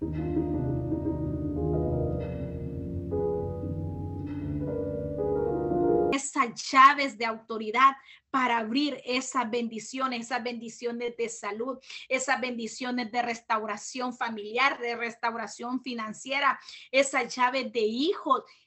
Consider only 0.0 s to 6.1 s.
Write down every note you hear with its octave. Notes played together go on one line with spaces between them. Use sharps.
D#2 D#4
D4 F4
D3
D#4
F1 D4
D#4
F1
D#4
D#2 D#4 F#4
D3
D#2 F4 G#4
B4 D#5
F1
A#4 D5
F2
F#1
F#1
F2
F#1 G#4 B4
F#1
D#3
F#1
D3
D2
B4
D2 A#4 D5
D2
D2 G#4 B4
F#4 A#4
D3 F4
D#4
F3 D4 F4
A#4
G#4 B4